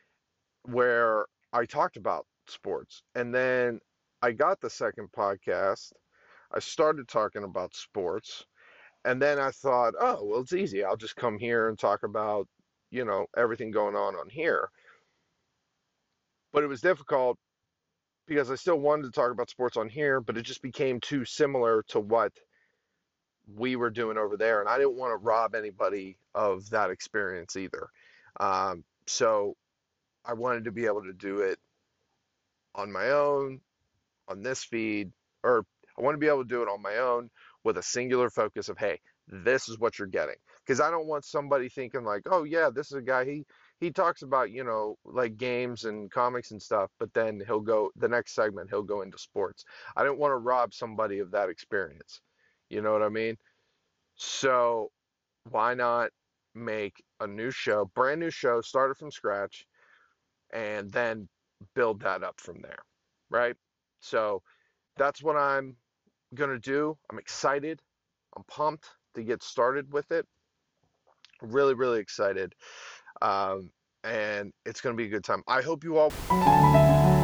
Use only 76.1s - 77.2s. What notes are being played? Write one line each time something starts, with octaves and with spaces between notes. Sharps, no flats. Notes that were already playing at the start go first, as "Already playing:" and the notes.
F#3 B5
A5
D3 G#5
A5
D2 B5
D3 E5
D3
F#3